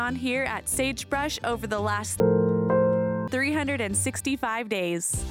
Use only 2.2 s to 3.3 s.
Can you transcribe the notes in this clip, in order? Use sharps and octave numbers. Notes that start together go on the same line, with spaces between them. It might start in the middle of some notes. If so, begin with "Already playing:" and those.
Already playing: A2 F3 A4 A#4 C5
C5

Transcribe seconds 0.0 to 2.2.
on here at Sagebrush over the last